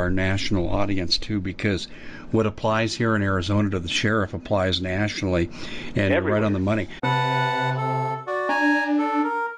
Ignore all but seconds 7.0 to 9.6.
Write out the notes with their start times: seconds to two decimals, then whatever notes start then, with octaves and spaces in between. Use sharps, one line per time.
7.03 C3 B4 F#5 A5
7.77 A4
8.27 F#4 D5
8.49 D4 G#5 A#5
8.98 A4
9.24 A#4